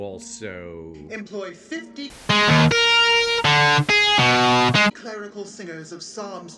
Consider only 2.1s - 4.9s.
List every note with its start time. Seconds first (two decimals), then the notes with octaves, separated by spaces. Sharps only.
2.30 G#3
2.48 D#2
2.72 A#4
3.45 D3
3.90 G#4
4.19 B2
4.75 G#3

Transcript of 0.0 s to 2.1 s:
also Employ fifty